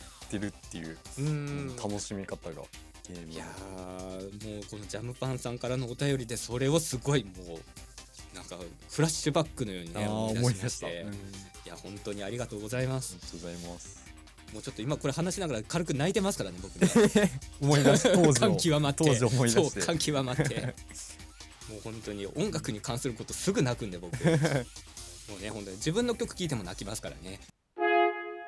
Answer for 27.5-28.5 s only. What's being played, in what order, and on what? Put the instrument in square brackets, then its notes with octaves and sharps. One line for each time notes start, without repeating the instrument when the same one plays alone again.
[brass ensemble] F4 G#4